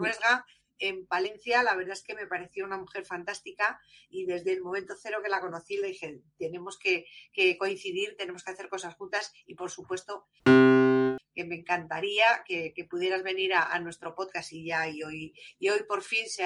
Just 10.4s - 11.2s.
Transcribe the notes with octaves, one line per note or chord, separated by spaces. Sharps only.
C3